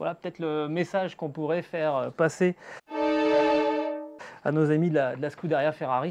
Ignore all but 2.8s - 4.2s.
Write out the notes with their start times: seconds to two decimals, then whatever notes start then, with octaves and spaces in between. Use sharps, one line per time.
2.92 D#4 A4 D5